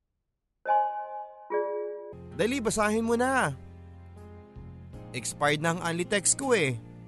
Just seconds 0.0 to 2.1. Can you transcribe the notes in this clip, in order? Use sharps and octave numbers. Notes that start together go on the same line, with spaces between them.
C5 D#5 G#5 C6
F4 G#4 D5